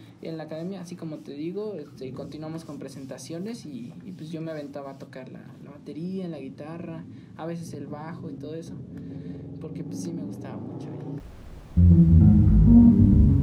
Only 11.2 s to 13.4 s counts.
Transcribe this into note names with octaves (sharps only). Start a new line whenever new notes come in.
F2
E3
D#2
G#2
D1
G#1
A#3
G2
F#1
C#2
C#3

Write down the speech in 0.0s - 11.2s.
en la academia, así como te digo, este, continuamos con presentaciones y, pues yo me aventaba a tocar la, batería, la guitarra, a veces el bajo y todo eso, porque pues sí me gustaba mucho.